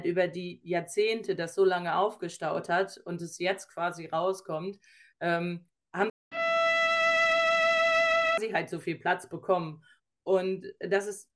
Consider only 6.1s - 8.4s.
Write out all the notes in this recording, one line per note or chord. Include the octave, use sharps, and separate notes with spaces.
E5